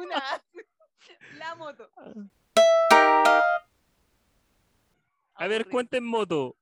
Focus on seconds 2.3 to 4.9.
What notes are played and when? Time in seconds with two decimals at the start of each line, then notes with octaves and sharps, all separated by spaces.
2.57 E5
2.90 D#4 G4 A#4
3.25 D#5 F5